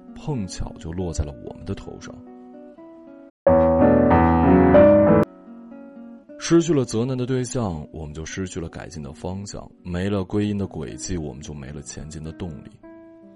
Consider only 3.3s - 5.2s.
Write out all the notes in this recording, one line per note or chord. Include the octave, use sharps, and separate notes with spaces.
E2 C#5
B2 A3 D4
E2
C#3 F#3
G#2 D5
E3 A3